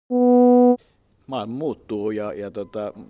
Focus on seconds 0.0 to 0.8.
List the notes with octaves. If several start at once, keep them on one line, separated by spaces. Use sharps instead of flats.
B3